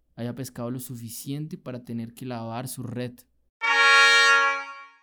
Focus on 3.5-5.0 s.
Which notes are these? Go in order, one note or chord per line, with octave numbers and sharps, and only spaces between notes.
C#4 A#4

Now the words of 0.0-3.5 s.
había pescado lo suficiente para tener que lavar su red,